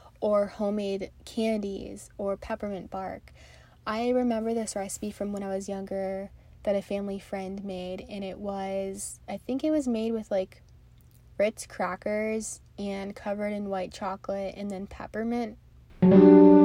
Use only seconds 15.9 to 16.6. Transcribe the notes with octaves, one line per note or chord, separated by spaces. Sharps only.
F#3
G3 D4